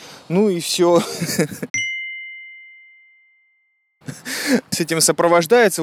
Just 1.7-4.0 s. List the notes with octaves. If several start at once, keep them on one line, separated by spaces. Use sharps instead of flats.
C7 F#7